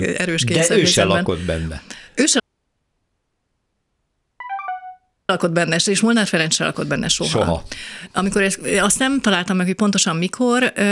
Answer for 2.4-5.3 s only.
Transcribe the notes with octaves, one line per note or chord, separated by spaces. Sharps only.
B5
G5
D6
F#5